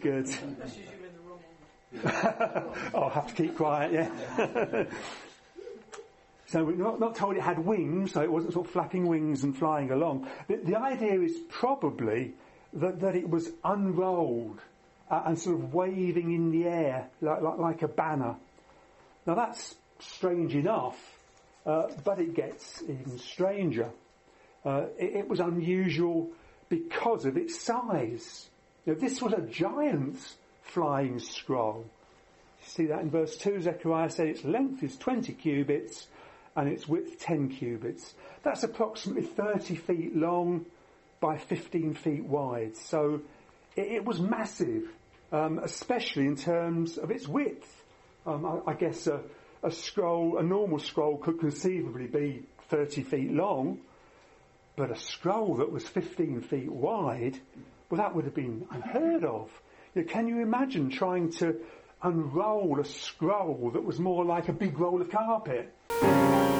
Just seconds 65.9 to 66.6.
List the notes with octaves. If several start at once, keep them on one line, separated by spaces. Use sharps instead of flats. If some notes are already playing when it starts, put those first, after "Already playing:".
Already playing: A#4
F2 C#3 G3 C#4
G5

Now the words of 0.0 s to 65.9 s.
Good, good. That's usually in the wrong I'll have to keep quiet, yeah. so we're not, not told it had wings, so it wasn't sort of flapping wings and flying along. The, the idea is probably that, that it was unrolled uh, and sort of waving in the air like, like, like a banner. Now that's strange enough, uh, but it gets even stranger. Uh, it, it, was unusual because of its size. Now, this was a giant flying scroll. You see that in verse 2, Zechariah said its length is 20 cubits and its width 10 cubits. That's approximately 30 feet long by 15 feet wide. So it, it was massive, um, especially in terms of its width. Um, I, I, guess a, a scroll, a normal scroll could conceivably be 30 feet long, but a scroll that was 15 feet wide, well that would have been unheard of. Can you imagine trying to unroll a scroll that was more like a big roll of carpet?